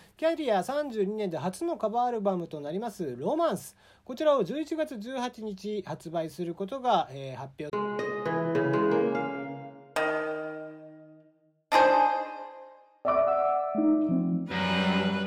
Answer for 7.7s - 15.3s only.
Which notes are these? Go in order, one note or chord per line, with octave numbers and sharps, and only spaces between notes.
G#3
D#5
E3
C#3
G#3
A#3
F5
D#3
D4 D#4 G#4 C5
D5 E5 D6
F#5 E6
A3 D#4
F3 C4
F#2 G3 B4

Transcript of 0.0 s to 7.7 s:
キャリア32年で初のカバーアルバムとなりますロマンス。こちらを11月18日発売することが、えー、発表。